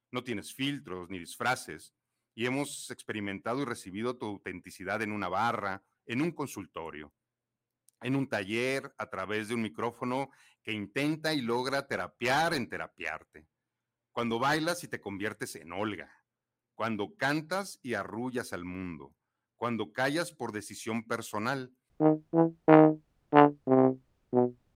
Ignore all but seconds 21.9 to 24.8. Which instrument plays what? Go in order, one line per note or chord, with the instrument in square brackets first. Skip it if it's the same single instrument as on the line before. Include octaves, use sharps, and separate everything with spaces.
[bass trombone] D#3
E3
D#3
D3
C3
B2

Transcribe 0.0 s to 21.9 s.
no tienes filtros ni disfraces y hemos experimentado y recibido tu autenticidad en una barra, en un consultorio, en un taller, a través de un micrófono que intenta y logra terapiar en terapiarte. Cuando bailas y te conviertes en Olga, cuando cantas y arrullas al mundo, cuando callas por decisión personal